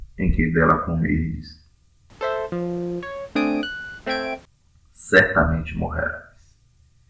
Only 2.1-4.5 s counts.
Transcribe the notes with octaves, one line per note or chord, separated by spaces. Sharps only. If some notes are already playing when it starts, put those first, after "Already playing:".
A4 C5 E5
F3
C#5
A3 C4 D4 G#5 D#6 D7
F#6
A3 C4 E5 G5 G#6 D7